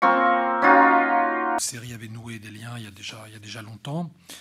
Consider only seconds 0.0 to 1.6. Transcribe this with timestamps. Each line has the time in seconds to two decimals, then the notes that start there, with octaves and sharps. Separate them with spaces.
0.02 A#3 C4 F4 C#6
0.62 C#4 D#4 F4 F#4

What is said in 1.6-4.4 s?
série avait noué des liens il y a déjà longtemps.